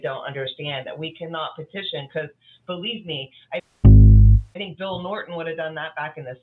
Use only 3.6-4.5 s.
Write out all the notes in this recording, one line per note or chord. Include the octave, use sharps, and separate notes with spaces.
G#1